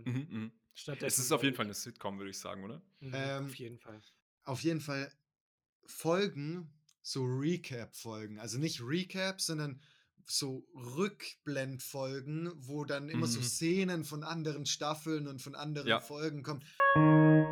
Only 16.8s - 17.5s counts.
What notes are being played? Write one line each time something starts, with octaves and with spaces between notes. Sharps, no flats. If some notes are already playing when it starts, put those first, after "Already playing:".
Already playing: C#5
D#3